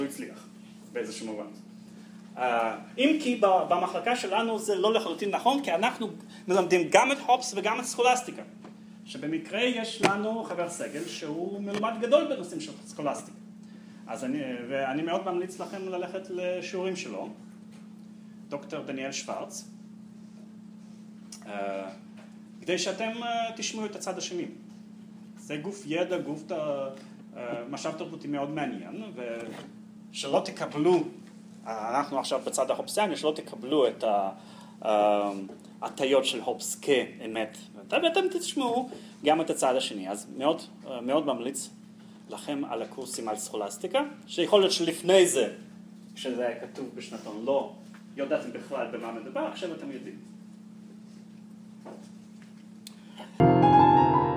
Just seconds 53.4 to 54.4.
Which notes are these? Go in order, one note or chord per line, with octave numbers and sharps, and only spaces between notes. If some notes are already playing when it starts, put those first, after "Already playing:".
Already playing: F2 C3 D#3 F5
G#5
G#5
A5
A#5
B5